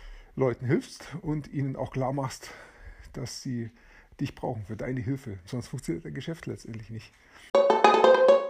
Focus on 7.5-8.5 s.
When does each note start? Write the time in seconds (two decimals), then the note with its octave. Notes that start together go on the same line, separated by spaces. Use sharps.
7.55 C#5
7.70 A4
7.84 G#4
7.94 A4
8.04 C5
8.14 C5
8.28 C#5